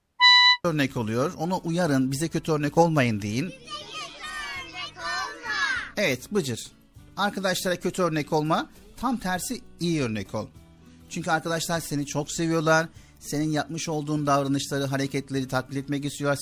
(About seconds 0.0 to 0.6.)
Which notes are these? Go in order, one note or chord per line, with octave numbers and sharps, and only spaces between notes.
B5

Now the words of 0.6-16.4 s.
örnek oluyor. Ona uyarın, bize kötü örnek olmayın deyin. Evet Bıcır. Arkadaşlara kötü örnek olma. Tam tersi iyi örnek ol. Çünkü arkadaşlar seni çok seviyorlar. Senin yapmış olduğun davranışları, hareketleri taklit etmek istiyorlar.